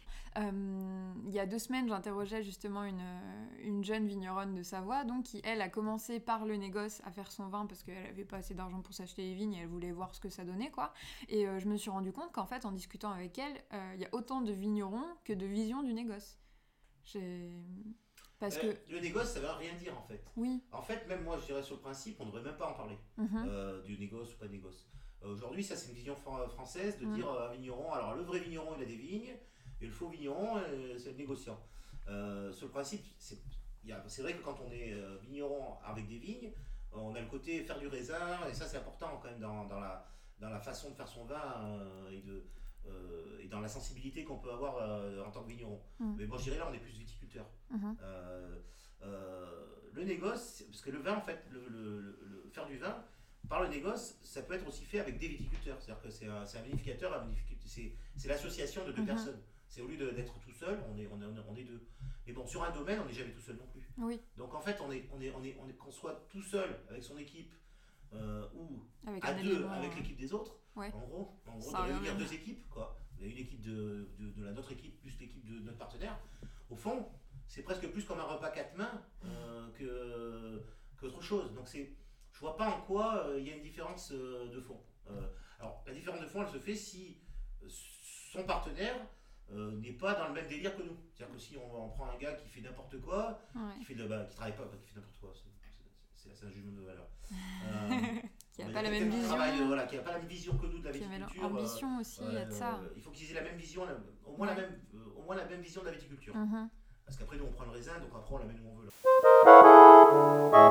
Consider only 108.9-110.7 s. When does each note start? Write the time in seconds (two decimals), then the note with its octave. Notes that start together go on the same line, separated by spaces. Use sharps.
109.06 C5
109.24 A#4 C5 D#5
109.46 E4 A4 B4 C#5 F5 F#5
109.63 E4 G#4 A4
110.10 D3
110.53 A2 G#4 D#5 E5 C#6